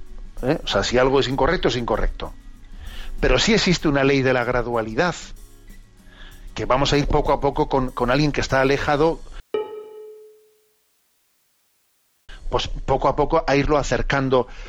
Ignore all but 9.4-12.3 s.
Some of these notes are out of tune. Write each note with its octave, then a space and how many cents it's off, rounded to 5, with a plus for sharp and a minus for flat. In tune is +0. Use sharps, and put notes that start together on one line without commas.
A4 -40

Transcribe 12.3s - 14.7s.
pues poco a poco a irlo acercando